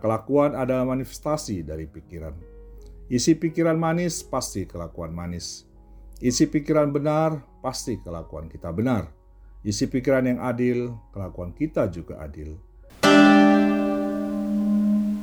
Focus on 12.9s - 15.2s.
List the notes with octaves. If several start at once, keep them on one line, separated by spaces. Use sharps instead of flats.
G#3 D4 G4 D5 E5